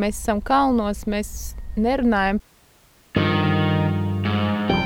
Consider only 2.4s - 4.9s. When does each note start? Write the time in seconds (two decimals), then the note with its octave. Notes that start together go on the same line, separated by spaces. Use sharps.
3.16 G2 D3 D#3 F3
4.25 G#2
4.69 F1 F2 G3 G5